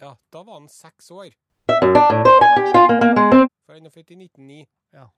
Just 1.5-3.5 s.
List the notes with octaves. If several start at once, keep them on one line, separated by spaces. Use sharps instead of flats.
E5
F#2
D4
A2
C5
G#5
G4
F4
A#3
A#3
G#3
C4